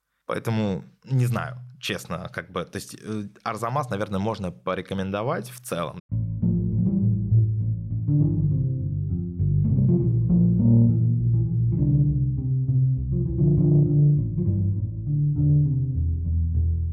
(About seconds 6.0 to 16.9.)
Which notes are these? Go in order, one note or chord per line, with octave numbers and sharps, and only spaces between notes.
A1
A1 F3 A3
A1
F3
E3 G3
A2
A2
A1
A1
D3
G1 E3
C3
G1
F2
G1
A3
C3
G3
F3
A#1 E3
A#1 F3 A3
A#2 G3 A#3
A#2 E3
A#1
E3
A#1
E3
C2 D3
C2
C3
C3
C2
F3
C2 E3
D3 F3
A1 D3 F3
D3
A1
F3
G2 E3
A1
D3
E1 D3
C3
E1
E2
E1